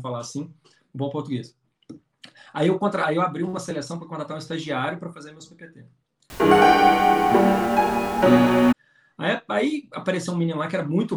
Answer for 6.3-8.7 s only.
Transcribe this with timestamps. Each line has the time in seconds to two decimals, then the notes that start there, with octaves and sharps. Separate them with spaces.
6.40 G2 E3 G#3
6.51 F#5
6.62 G5
7.30 A#2 G3
7.77 G#5
8.22 B2 F#3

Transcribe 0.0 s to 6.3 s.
falar assim, bom português. Aí eu, contra... aí eu abri uma seleção para contratar um estagiário para fazer meus PPT.